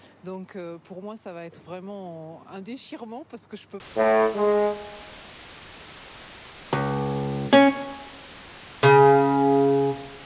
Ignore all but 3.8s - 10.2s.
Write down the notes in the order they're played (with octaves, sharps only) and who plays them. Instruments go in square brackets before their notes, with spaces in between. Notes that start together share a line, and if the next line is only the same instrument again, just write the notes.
[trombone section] A2
G#3
[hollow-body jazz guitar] C#2
C#4
[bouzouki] C#3